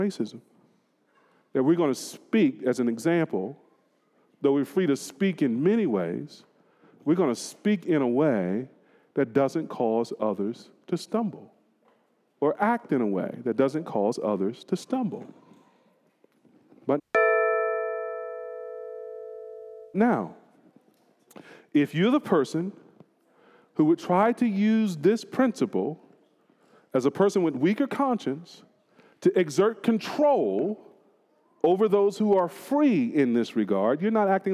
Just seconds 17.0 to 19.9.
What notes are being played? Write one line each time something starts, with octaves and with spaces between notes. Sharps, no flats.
A4 B4 E5 E6 A6 D7